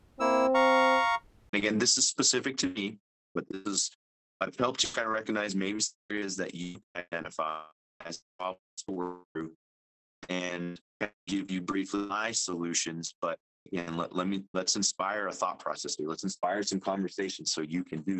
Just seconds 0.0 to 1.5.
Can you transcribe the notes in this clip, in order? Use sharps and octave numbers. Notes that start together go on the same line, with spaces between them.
A#3 C4 E4 E6
F5 A#5 C#6